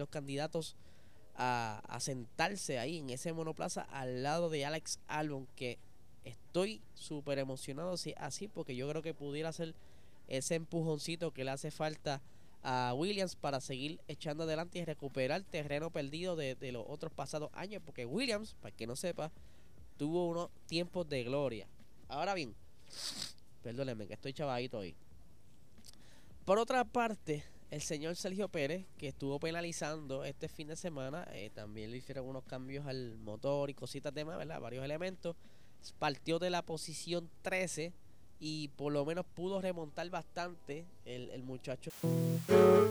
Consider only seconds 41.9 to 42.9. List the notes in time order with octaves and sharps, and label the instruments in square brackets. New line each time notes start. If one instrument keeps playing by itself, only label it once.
[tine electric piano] B2 E3
[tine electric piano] G#2 [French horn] F#3 [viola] A3 [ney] G#4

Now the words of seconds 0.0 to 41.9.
los candidatos a, sentarse ahí en ese monoplaza al lado de Alex Albon que estoy súper emocionado así porque yo creo que pudiera ser ese empujoncito que le hace falta a Williams para seguir echando adelante y recuperar terreno perdido de, los otros pasados años. Porque Williams, para que no sepa, tuvo unos tiempos de gloria. Ahora bien, perdónenme que estoy chavadito hoy. Por otra parte, el señor Sergio Pérez, que estuvo penalizando este fin de semana, eh, también le hicieron unos cambios al motor y cositas demás, ¿verdad? Varios elementos. Partió de la posición 13 y por lo menos pudo remontar bastante. El, muchacho